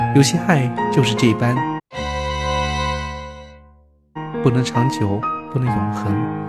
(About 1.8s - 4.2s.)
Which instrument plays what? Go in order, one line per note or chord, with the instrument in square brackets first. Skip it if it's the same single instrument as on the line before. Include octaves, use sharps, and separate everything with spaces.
[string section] D2 C5 F#5 B5 B6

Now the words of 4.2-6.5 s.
不能长久，不能永恒，